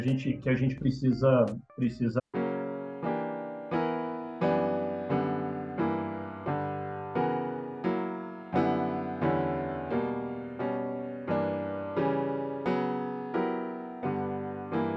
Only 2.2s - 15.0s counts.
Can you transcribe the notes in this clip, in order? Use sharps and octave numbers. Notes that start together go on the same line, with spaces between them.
C#3 F#3 A#3 C#4
E3 A#3 D4 G4
E3 B3 E4 A#4
F#2 E3 G3 B3 D4
F#2 D3 G3 B3
G2 E3 A#3 E4
G2 D3 G3
C#3 E3 B3 F#4 A#4
F#3 A#3 E4
F#2 D3 G3 B3 E4
E2 D3 G3 C#4 E4
B2 G3 A#3
B2 G3 C#4
G2 E3 A#3 D4
C#3 E3 G3 C#4
C#3 F#3 B3
F#3 B3 E4 G4 A#4
G2 D3 G3 B3
G2 E3 A#3 E4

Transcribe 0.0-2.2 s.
gente que a gente precisa precisa